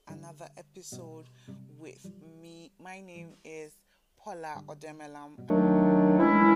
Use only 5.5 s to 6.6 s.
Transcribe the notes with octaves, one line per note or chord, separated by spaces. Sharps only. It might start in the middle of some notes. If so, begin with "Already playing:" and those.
Already playing: D#3 F#3 A3 D4
E3 G#3 C#4 E4